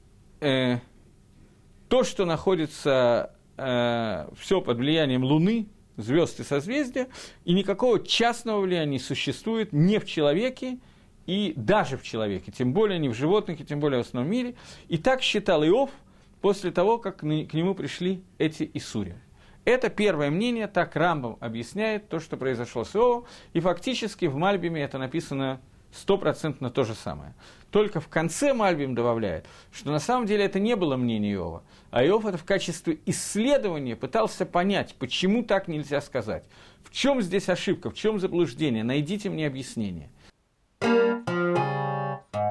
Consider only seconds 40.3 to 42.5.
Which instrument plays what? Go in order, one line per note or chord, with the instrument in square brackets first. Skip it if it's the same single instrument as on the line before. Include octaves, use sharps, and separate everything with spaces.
[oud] G3 A#3 D4
F3
C#3 G3 G#4
G#2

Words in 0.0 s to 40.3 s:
э, то, что находится э, все под влиянием Луны, звезд и созвездия, и никакого частного влияния не существует ни в человеке, и даже в человеке, тем более не в животных, и тем более в основном мире. И так считал Иов– после того, как к нему пришли эти Исури. Это первое мнение, так Рамбам объясняет то, что произошло с Иовом, и фактически в Мальбиме это написано стопроцентно то же самое. Только в конце Мальбим добавляет, что на самом деле это не было мнение Иова, а Иов это в качестве исследования пытался понять, почему так нельзя сказать. В чем здесь ошибка, в чем заблуждение, найдите мне объяснение.